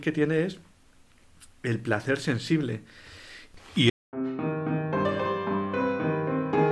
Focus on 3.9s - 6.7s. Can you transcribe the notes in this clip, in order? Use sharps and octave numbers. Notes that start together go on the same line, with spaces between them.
C3
D#3
D#3
G2 C5
D5
G3 C5
G2
C4 B4
D#3
C4
D#3 G#4